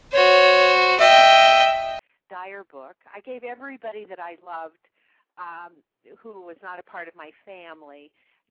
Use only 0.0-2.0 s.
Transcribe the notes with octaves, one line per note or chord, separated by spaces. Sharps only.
F#4 C5 C#5
D#5 E5 G5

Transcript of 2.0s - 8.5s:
Dyer book. I gave everybody that I loved um, who was not a part of my family